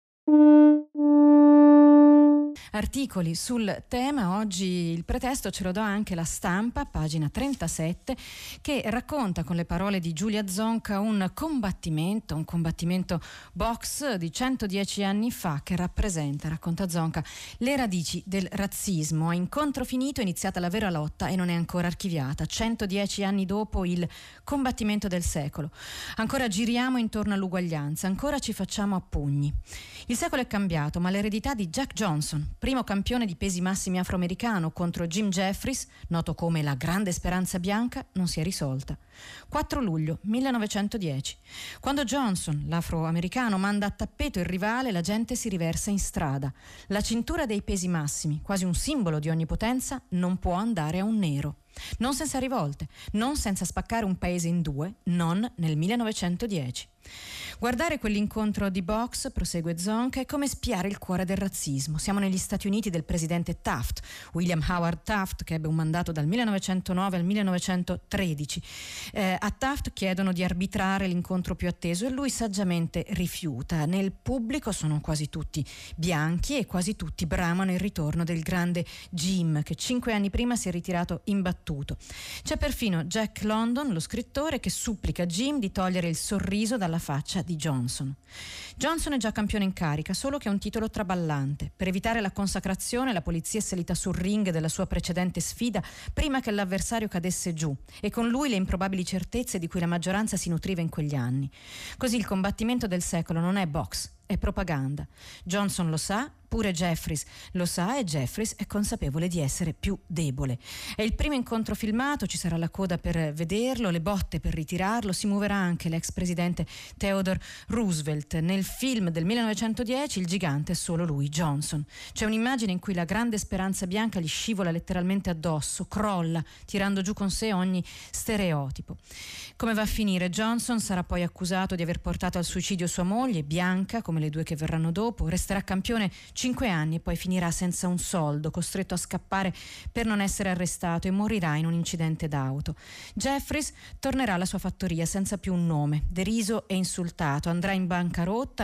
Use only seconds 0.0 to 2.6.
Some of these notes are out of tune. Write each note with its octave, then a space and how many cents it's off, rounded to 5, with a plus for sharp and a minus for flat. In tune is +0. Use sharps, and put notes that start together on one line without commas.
D4 +35
D4 +0